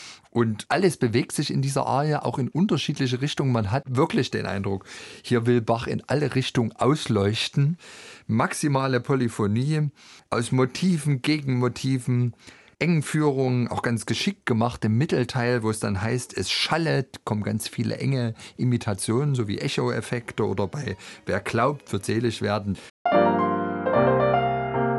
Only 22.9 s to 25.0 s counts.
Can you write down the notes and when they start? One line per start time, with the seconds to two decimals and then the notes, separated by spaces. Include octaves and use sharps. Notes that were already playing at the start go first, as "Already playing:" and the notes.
23.05 F5
23.12 G2 F3 A#3 D5
23.25 A#5
23.39 C6
23.86 C5
23.93 C2 C3 A#3 D5
24.07 C5
24.20 D5
24.33 F5
24.73 C3 A#3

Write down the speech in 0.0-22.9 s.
Und alles bewegt sich in dieser Arie auch in unterschiedliche Richtungen. Man hat wirklich den Eindruck, hier will Bach in alle Richtungen ausleuchten. Maximale Polyphonie aus Motiven, Gegenmotiven, Engführungen, auch ganz geschickt gemacht im Mittelteil, wo es dann heißt, es schallet, kommen ganz viele enge Imitationen, so wie Echo-Effekte oder bei Wer glaubt, wird selig werden.